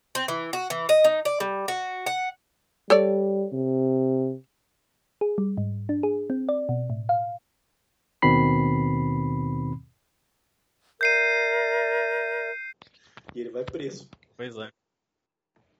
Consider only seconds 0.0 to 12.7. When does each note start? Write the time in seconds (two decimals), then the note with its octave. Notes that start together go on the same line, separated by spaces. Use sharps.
0.15 C4
0.28 E3
0.53 F#4
0.70 E3
0.89 D#5
1.04 D#4
1.25 D5
1.40 G3
1.68 F#4
2.06 F#5
2.90 G3 A4 C#5 D5
3.53 C3
5.21 G#4
5.38 G3
5.58 G#2
5.89 D4
6.03 G#4
6.30 C4
6.49 D5
6.69 B2
6.90 A2
7.09 F5
8.22 D#2 B2 D#3 C4 B5 C7
11.01 A#4 D5 E5 G6 C7 D#7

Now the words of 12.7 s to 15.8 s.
E ele vai preso. Pois é.